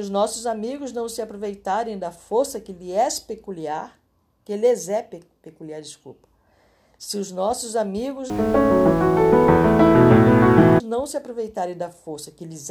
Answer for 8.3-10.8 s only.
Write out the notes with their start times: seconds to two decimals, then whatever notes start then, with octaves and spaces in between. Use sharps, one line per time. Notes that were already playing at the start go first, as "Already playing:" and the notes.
Already playing: G#2
8.38 A3
8.54 C#4
8.70 F#3
8.85 E3
9.01 F#4
9.17 A4
9.32 B3
9.48 E2
9.64 A3
9.79 E4
9.95 B2
10.11 A2
10.27 B3
10.42 F#4
10.58 E3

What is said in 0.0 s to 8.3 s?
os nossos amigos não se aproveitarem da força que lhes é peculiar, que lhes é peculiar, desculpa, se os nossos amigos